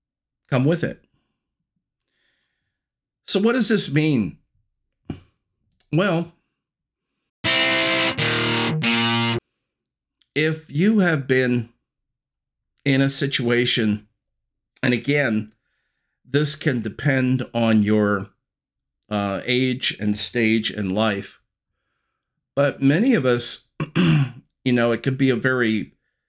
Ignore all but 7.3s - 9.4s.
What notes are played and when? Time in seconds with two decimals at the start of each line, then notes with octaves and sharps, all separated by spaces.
7.46 C4 E4
8.19 A#2 D#3
8.83 A#2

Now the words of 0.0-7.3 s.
come with it. So, what does this mean? Well,